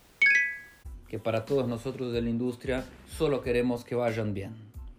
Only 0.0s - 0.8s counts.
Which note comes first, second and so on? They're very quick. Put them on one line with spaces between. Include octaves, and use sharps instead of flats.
C#7 G#6 D#7 B6